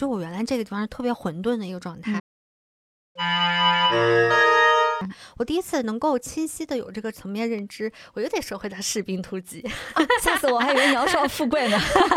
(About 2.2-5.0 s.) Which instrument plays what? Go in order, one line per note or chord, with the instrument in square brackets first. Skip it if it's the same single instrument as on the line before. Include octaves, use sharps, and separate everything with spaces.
[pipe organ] F3 B5
[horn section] A#2 [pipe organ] G#6 A#6
[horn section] A4 A#4 D#5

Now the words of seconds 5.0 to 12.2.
嗯我第一次能够清晰的有这个层面认知，我又得说回到士兵突击。吓死我，还以为你要说富贵呢。